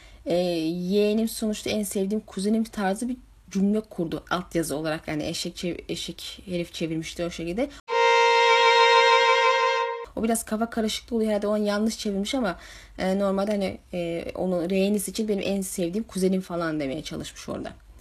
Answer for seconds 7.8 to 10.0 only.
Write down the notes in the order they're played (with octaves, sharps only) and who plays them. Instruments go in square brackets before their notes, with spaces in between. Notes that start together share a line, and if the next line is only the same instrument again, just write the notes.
[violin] A#4 C5